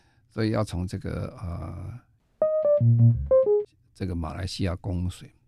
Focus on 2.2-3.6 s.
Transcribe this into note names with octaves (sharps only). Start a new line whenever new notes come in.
D#5
D5
A#2
A#2
C#2
C5
G#4